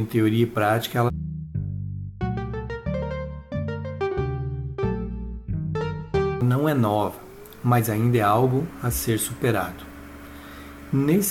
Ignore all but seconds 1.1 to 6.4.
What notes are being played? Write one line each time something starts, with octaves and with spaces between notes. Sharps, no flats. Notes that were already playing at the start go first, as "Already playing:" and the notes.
Already playing: D#2 D#3 F#3
G1 G2 D3
C2 A#2 F#3 A3 F#4
G4
A4
A#4
D2 D3 F#3 A3 D5
C5
A#4
C5
F#2 D3 A3 C4 D5
A#4
C5
G4
F#4
D2 C3 G3 D4 G4
G4
A#1 A#2 F#3 A3 A4
G1 F#2 D#3
A4
A#4
D#2 D3 F#3 G4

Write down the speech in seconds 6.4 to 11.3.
não é nova, mas ainda é algo a ser superado. Nesse